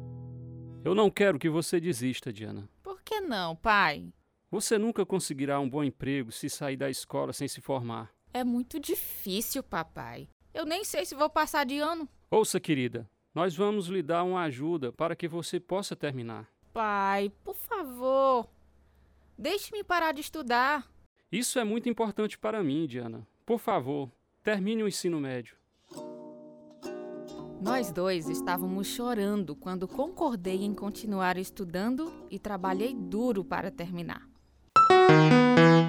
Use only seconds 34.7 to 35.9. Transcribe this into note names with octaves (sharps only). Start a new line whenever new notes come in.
E6
F#4
D#3
B3
E3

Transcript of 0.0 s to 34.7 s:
Eu não quero que você desista, Diana. Por que não, pai? Você nunca conseguirá um bom emprego se sair da escola sem se formar. É muito difícil, papai. Eu nem sei se vou passar de ano. Ouça, querida, nós vamos lhe dar uma ajuda para que você possa terminar. Pai, por favor. Deixe-me parar de estudar. Isso é muito importante para mim, Diana. Por favor, termine o ensino médio. Nós dois estávamos chorando quando concordei em continuar estudando e trabalhei duro para terminar.